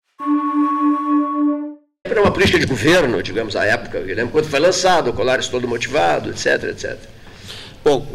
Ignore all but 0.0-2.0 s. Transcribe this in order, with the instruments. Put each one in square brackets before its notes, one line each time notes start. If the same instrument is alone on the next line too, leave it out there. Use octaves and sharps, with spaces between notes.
[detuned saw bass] D4 [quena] C#6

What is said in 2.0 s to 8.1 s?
para uma política de governo, digamos, à época. Eu lembro quando foi lançado, o Colares todo motivado, etc, etc. Bom,